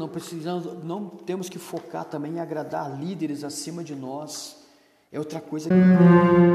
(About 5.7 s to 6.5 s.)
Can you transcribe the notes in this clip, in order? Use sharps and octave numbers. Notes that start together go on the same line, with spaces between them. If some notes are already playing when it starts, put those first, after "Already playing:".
Already playing: F#3
F3